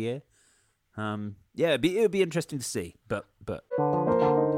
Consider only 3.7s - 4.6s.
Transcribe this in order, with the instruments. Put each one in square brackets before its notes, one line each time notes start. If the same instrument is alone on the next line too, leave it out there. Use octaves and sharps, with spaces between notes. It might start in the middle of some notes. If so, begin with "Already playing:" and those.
Already playing: [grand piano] B4 C#5
[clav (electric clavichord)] D3
F3
[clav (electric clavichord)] A#3 [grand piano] A#4 C5
[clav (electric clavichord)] D3
D#4